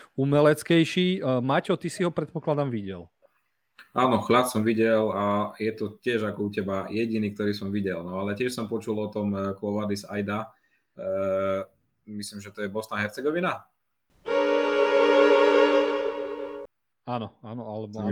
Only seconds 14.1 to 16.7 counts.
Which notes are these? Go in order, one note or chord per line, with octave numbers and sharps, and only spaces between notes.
D4 G#4 A#4 B4 C#5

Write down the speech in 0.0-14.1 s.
umeleckejší. Maťo, ty si ho predpokladám videl. Áno, chlad som videl a je to tiež ako u teba jediný, ktorý som videl. No ale tiež som počul o tom Kovadis eh, Aida. E, myslím, že to je Bosna Hercegovina.